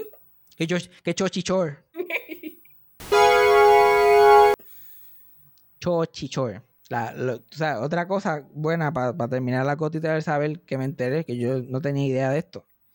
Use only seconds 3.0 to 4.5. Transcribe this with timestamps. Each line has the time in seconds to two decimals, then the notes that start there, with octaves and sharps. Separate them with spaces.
3.12 G#4 B4 F5 G#5 C#6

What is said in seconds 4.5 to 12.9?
Chochi Shore. La, lo- tú sabes, otra cosa buena para terminar la cotita del saber que me enteré, que yo no tenía idea de esto.